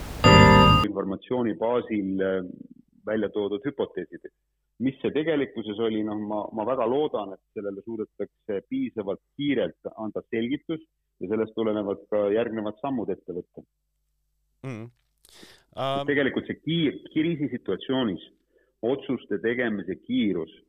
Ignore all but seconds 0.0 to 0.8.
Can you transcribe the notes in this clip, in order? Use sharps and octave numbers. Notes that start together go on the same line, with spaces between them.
A1 D#2 G#2 G3 A#3 C4 D4 D#6